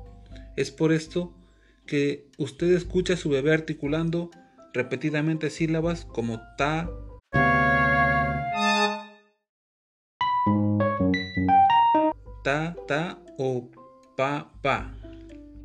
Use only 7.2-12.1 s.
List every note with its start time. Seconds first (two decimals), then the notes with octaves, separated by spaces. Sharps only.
7.34 D2 C3 B3 C#5 F5
8.54 G#3 A5 D#6
10.21 B5
10.47 G#2
10.80 C#5
11.00 F#2
11.14 B6
11.37 F#2
11.49 G5
11.70 A#5
11.95 D#4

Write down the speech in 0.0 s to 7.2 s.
Es por esto que usted escucha a su bebé articulando repetidamente sílabas como ta,